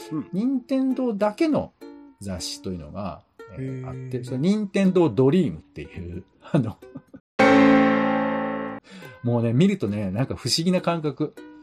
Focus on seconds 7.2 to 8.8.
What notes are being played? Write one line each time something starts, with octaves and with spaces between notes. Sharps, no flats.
A1 A3 C#4 C5 G5 C#7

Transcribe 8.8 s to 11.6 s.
もうね、見るとね、なんか不思議な感覚。